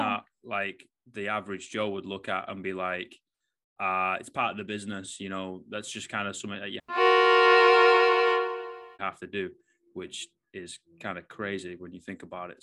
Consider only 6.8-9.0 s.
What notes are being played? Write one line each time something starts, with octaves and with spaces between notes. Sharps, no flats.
F4 F#4 A#4